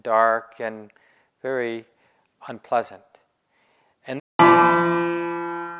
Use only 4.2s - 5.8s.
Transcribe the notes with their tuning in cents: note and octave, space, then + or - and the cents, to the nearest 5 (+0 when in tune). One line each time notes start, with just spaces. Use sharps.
F3 -35 B5 +0 D6 +0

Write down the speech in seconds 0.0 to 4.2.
dark and very unpleasant. And